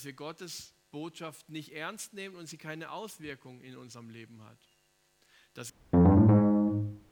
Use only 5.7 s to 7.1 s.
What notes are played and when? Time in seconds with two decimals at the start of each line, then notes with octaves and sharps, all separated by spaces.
5.93 F2
6.05 G2
6.17 A2
6.29 G#2